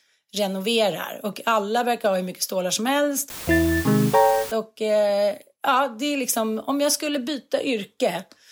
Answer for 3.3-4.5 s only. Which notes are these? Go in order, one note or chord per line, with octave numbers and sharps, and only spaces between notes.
E2 E4 A6
C3 D#3 G#3
A4 C#5 G5 A#5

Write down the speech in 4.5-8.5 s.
Och eh, ja, det är liksom, om jag skulle byta yrke